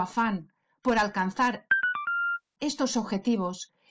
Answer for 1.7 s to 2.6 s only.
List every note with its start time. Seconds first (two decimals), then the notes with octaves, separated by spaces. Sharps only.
1.71 G6
1.83 F#6
1.95 D6
2.07 F6